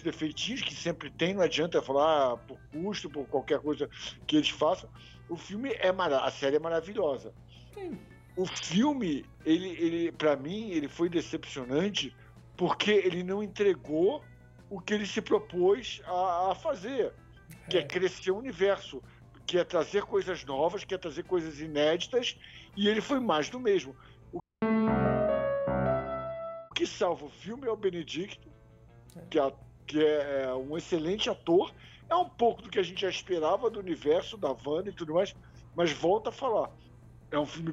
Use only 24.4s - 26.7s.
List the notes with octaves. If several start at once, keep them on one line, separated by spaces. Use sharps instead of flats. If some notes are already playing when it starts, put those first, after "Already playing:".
A3
C2
D#5
C#5
C2
E5